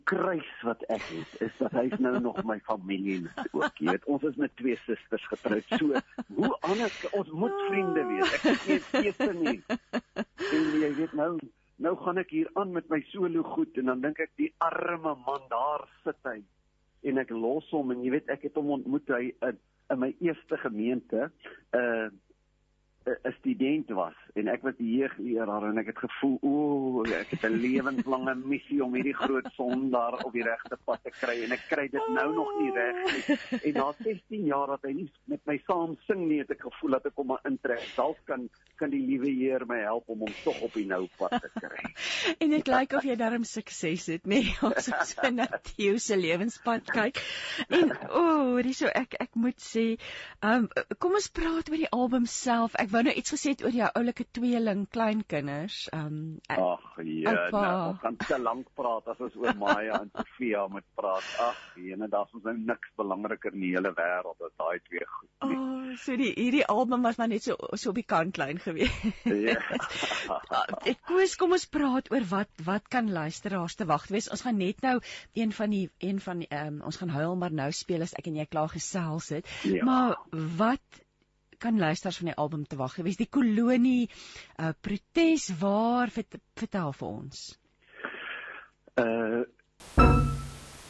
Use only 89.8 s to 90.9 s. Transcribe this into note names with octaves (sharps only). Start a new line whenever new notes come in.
G#1 D2 C#3 A#3 B3 E6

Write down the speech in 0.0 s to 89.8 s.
kruis wat ek het is dat hy's nou nog my familie ook. Jy weet, ons is met twee susters getroud. So, hoe anders ons moet vriende wees. Ek het nie feeste nie. En jy weet nou, nou gaan ek hier aan met my solo goed en dan dink ek die arme man daar sit hy en ek los hom en jy weet ek het hom ontmoet hy in, in my eerste gemeente. Uh 'n student was en ek was die jeugleraar en ek het gevoel o ek het 'n lewenslange missie om hierdie groot sondaar op die regte pad te kry en ek kry dit nou nog nie reg nie. En na 16 jaar dat hy nie met my saam sing nie het ek gevoel dat ek hom maar intrek. Dalk kan kan die liewe Heer my help om hom tog op die nou pad te kry. En dit lyk of jy darm sukses het nê nee, ons is so na Theo se lewenspad kyk. En o oh, dis so ek ek moet sê um, kom ons praat oor die album self. Ek wou nou iets gesê oor jou oulike tweeling kleinkinders. Ehm um, Ag ja, nou, ons kan te lank praat as ons oor Maya en Sofia moet praat. Ag, jene, daar's ons nou niks belangriker in die hele wêreld as daai twee goed. Nie. Oh, so die hierdie album was maar net so so op die kant klein gewees. Ja. ek koes kom ons praat oor wat wat kan luisteraars te wag wees. Ons gaan net nou een van die een van ehm um, ons gaan huil maar nou speel as ek en jy klaar gesels het. Ja. Maar wat kan luisters van die album te wag gewees? Die kolonie uh protes waar vertel vir ons. Uh